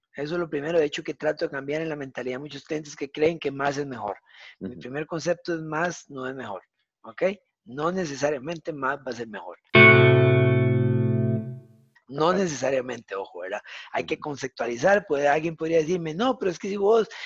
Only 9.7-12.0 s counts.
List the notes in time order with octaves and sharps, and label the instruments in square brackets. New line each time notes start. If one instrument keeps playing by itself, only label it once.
[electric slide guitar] A2 C3 A3 F#4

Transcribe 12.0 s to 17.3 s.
No necesariamente, ojo, ¿verdad? Hay que conceptualizar, puede, alguien podría decirme, no, pero es que si vos